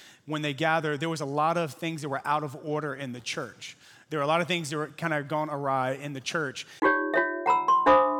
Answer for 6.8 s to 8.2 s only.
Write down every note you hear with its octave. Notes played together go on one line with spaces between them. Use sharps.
D#4 F4 G4 C#5 D5
F4 C#5 E5
F#5 A#5 B5 E6
C6
D4 C5 E5 B5 D6 D#6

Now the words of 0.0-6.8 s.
When they gather, there was a lot of things that were out of order in the church. There are a lot of things that were kind of gone awry in the church.